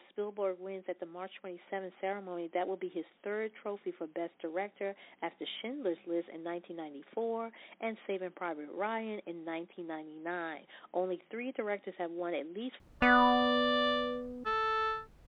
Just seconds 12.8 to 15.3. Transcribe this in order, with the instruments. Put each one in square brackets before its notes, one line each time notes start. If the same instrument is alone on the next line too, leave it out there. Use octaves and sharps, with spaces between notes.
[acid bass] B3 [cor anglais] D5
[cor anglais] A4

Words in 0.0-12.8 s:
Spielberg wins at the March 27th ceremony, that will be his third trophy for Best Director after Schindler's List in 1994 and Saving Private Ryan in 1999. Only three directors have won at least